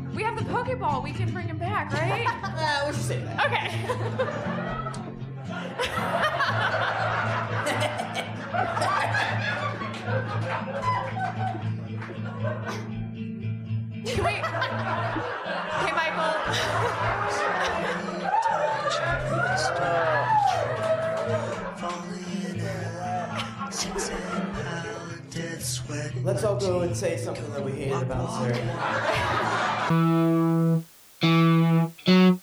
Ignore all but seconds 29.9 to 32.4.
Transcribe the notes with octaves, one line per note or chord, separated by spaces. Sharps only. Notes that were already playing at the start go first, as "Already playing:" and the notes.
Already playing: E3
E3
F#3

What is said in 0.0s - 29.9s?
we have the Pokeball. We can bring him back, right? Uh, we should say that. Okay. Can we? Hey, Michael. Let's all go and say something that we hated about Zerd.